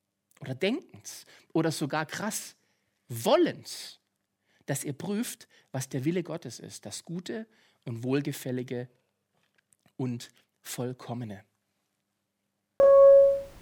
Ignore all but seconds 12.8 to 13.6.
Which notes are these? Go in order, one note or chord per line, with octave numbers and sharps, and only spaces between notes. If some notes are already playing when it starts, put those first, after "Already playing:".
Already playing: C#5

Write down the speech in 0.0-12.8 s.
oder Denkens oder sogar krass Wollens, dass ihr prüft, was der Wille Gottes ist, das Gute und Wohlgefällige und Vollkommene.